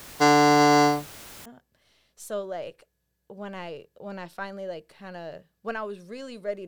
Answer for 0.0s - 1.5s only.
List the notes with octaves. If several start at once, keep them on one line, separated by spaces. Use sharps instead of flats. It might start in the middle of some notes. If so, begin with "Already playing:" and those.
D3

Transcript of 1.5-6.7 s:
up so like when I when I finally like kind of when I was really ready